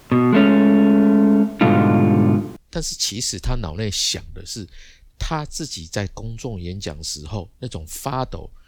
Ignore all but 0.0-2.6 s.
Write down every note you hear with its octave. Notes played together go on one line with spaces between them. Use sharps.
B2
G#3 A3 C#4
G#2 B2 D3 G3 D#4 F4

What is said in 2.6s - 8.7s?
但是其实他脑内想的是，他自己在公众演讲时候那种发抖